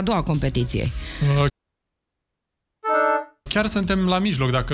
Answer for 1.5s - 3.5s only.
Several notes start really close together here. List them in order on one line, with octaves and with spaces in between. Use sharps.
A4 D#4 D4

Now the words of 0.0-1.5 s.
a doua a competiției. Uh,